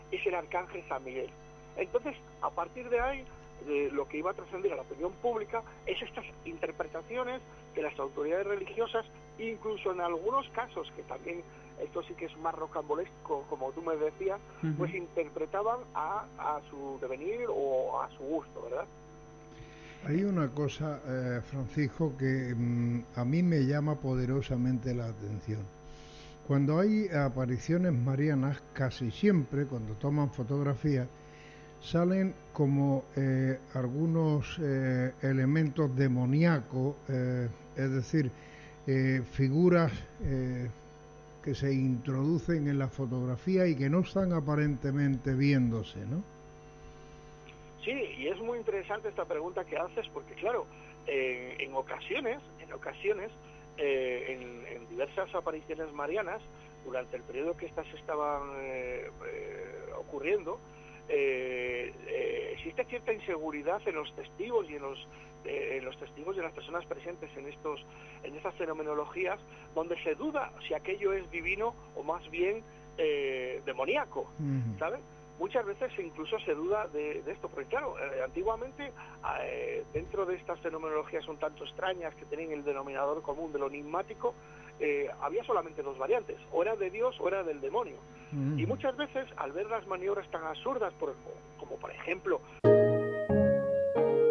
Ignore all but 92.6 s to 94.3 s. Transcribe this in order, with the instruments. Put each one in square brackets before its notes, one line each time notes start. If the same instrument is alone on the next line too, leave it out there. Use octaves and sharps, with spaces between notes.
[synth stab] A#2 A#3 D#4 G#4 [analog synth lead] D#5
[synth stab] F#2 C#3 G#3 [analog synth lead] C#5
[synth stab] C#3 A#3 D#4 G#4 [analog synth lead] A#4